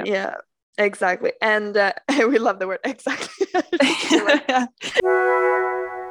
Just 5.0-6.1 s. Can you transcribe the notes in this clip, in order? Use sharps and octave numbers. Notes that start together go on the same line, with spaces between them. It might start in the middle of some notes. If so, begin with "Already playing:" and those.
F#4 B4 E5 G#5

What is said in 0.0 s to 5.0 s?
Yeah exactly. And uh, we love the word exactly. Yeah.